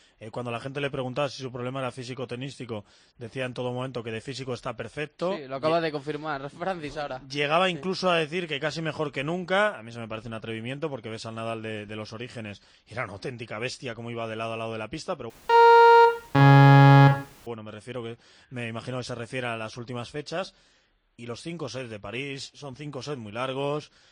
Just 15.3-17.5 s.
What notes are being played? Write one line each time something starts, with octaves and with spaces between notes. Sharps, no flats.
A#4
C#3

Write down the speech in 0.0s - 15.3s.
Eh, cuando la gente le preguntaba si su problema era físico-tenístico, decía en todo momento que de físico está perfecto. Sí, lo acaba de confirmar Francis ahora. Llegaba incluso a decir que casi mejor que nunca. A mí se me parece un atrevimiento porque ves al Nadal de, de los orígenes y era una auténtica bestia como iba de lado a lado de la pista, pero